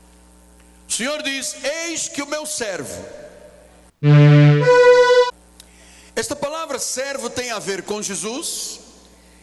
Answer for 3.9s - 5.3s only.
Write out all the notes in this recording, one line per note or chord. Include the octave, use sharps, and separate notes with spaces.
D3
B4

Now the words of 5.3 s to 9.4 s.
Esta palavra servo tem a ver com Jesus,